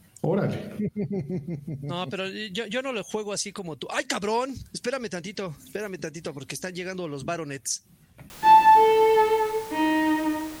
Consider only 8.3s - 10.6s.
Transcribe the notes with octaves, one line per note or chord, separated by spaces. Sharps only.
A5
A4
D#4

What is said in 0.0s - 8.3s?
Órale. No, pero yo, yo no lo juego así como tú. ¡Ay, cabrón! Espérame tantito, espérame tantito, porque están llegando los baronets.